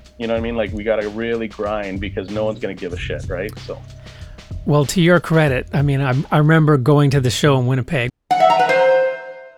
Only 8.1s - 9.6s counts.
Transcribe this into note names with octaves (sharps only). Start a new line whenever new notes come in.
F#5
E5
A#5
B4
C5